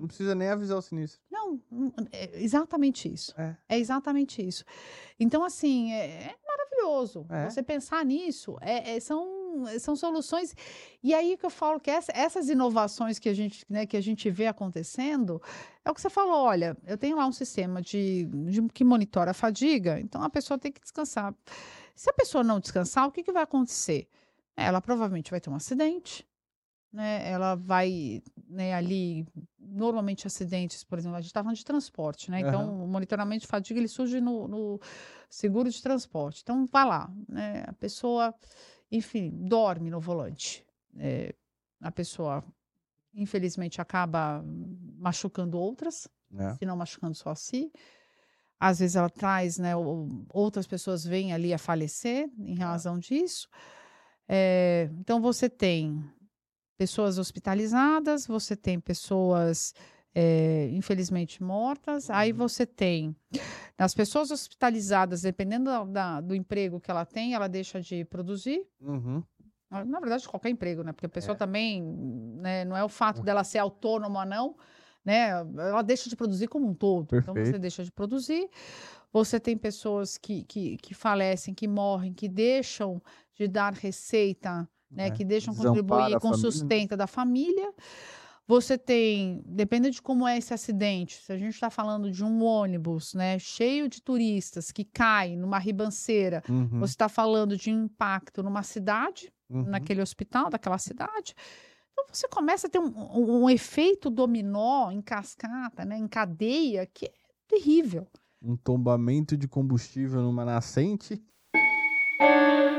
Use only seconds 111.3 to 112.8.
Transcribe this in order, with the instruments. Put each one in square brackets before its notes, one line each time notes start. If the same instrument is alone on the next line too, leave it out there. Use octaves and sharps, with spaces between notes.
[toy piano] D#4 [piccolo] C#7
[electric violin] D4 D#4 [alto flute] C#5 [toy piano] D5 F#5 A5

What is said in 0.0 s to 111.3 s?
Não precisa nem avisar o sinistro. Não, não, é exatamente isso. É. É exatamente isso. Então, assim, é, é maravilhoso. É. Você pensar nisso, é- é- são, são soluções. E aí que eu falo que essa- essas inovações que a, gente, né, que a gente vê acontecendo, é o que você falou, olha, eu tenho lá um sistema de, de- que monitora a fadiga, então a pessoa tem que descansar. Se a pessoa não descansar, o que, que vai acontecer? Ela provavelmente vai ter um acidente, né? Ela vai né, ali, normalmente acidentes, por exemplo, a gente está falando de transporte, né? Então, Aham. o monitoramento de fadiga ele surge no, no seguro de transporte. Então, vai lá, né? A pessoa, enfim, dorme no volante. É, a pessoa, infelizmente, acaba machucando outras, É. se não machucando só a si. Às vezes ela traz, né, outras pessoas vêm ali a falecer em razão disso. É, então você tem pessoas hospitalizadas, você tem pessoas é, infelizmente mortas, aí você tem as pessoas hospitalizadas, dependendo da- da- do emprego que ela tem, ela deixa de produzir. Uhum. Na na verdade, qualquer emprego, né? Porque a pessoa É. também, né, não é o fato dela ser autônoma ou não, né? Ela deixa de produzir como um todo. Então, você Perfeito. deixa de produzir. Você tem pessoas que, que, que falecem, que morrem, que deixam de dar receita, né? É. Que deixam Desampara contribuir com o sustento da família. Você tem, depende de como é esse acidente, se a gente está falando de um ônibus, né, cheio de turistas que cai numa ribanceira, Uhum. você está falando de um impacto numa cidade, Uhum. naquele hospital, daquela cidade. Então você começa a ter um, um- um efeito dominó em cascata, né, em cadeia, que é terrível. Um tombamento de combustível numa nascente.